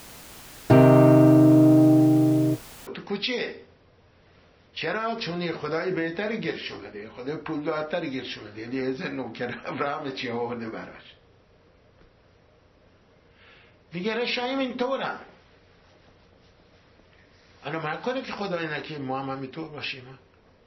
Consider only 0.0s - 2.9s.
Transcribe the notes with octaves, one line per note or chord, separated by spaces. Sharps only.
C3 D#3 D#4 G4